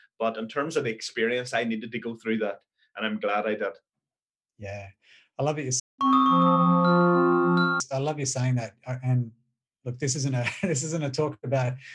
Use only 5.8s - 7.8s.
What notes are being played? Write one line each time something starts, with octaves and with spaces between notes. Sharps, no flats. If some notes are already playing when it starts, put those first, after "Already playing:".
C4 C#6
D#6
F3 C#6
D#6
F3
F4 F6
C4
F3
F6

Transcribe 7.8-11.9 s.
I love you saying that. Uh, and look, this isn't a this isn't a talk about